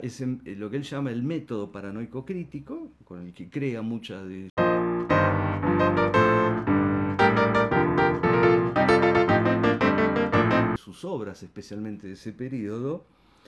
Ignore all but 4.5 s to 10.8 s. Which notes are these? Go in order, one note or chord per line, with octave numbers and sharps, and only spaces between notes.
A#1 A#2 F3 C5 D#5
G1 G2 D#3 G3 C5 D#5
G1 G2 F3
C5 D#5
A#4 D5
A#1 A2 F3 A4 C5
A1 G2 D3 G3
A#1 A2 G3 G4 A#4
A#4 D5
A#4 D5
F1 D#2 D3 F3 G4 A#4
G4 A#4
C2 A#2 F3 A4
A#4
F4 A4
F2 C3 G3 D#4 G4
F4 A4
F4 A4
F4 A4
A1 A2 F3 D#4 G4
C4 D#4
A#3 D4
F2 D3 G3 A3 C4
A3
A#3
A#1 A2 F3 A#3 D4
C4 D#4